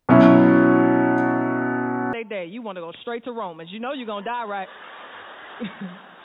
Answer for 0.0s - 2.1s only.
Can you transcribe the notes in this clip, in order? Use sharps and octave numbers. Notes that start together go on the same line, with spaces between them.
B2 F#3 C#4 E4